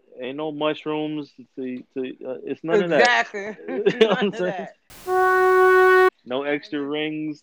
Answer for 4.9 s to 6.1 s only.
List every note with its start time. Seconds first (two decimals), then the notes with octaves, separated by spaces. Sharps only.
5.08 F#4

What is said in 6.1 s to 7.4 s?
no extra rings.